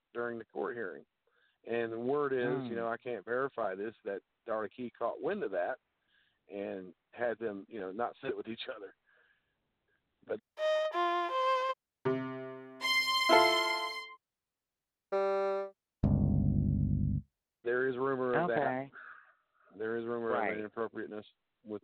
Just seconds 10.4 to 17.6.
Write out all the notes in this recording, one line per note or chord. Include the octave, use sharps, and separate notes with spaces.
D#5
F4
C5
C3
C6
E4 F4 A4
G3
G1 C#2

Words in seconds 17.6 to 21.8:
there is rumor of Okay. that. There is rumor Right. of inappropriateness with